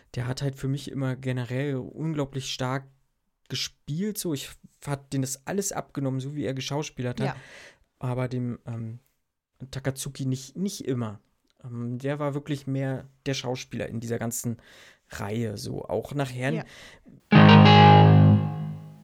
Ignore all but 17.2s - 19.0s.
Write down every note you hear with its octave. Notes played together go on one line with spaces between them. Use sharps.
G#2 D#3 G#3
A#4
G#4